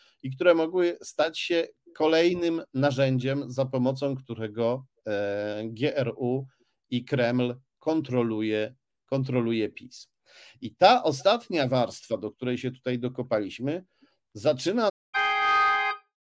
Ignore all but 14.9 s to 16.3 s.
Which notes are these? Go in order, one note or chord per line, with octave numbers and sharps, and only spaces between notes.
G#4 G5 C6 D#6 G6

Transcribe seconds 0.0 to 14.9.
i które mogły stać się kolejnym narzędziem, za pomocą którego e, GRU i Kreml kontroluje, kontroluje PiS. I ta ostatnia warstwa, do której się tutaj dokopaliśmy, zaczyna